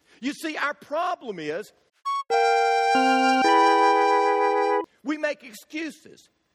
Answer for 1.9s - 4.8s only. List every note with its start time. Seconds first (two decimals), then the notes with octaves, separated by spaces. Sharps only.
2.06 C#6
2.30 A#4 F5 G5
2.95 C4 F6
3.44 E4 G#4 B4 B5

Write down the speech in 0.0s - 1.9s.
You see, our problem is